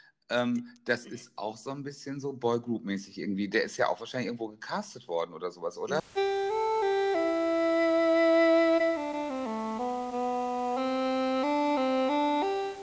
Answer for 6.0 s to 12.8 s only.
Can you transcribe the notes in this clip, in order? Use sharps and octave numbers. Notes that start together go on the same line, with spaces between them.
G4
A4
G4
E4
E4
D4
D4
C4
A3
B3
B3
C4
D4
C4
D4
G4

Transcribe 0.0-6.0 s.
Ähm, das ist auch so ein bisschen so Boygroup-mäßig irgendwie. Der ist ja auch wahrscheinlich irgendwo gecastet worden oder sowas, oder?